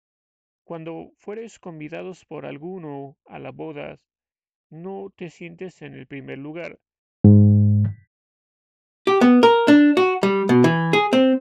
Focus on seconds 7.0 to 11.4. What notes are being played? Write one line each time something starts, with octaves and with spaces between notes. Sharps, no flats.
G#2
G4
B3
A#4
D4
F#4
G3
B2
E3
G#4
C4